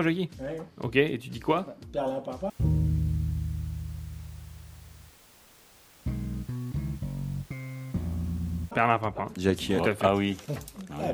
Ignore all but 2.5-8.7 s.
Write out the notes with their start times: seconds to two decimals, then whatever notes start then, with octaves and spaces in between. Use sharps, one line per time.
2.60 A1 D#2 D#3
6.06 B1 D#3 G3 G#3
6.49 B2
6.74 C#2 D#3 E3
7.02 F#1
7.50 C3
7.94 A#1 E2 F3 F#3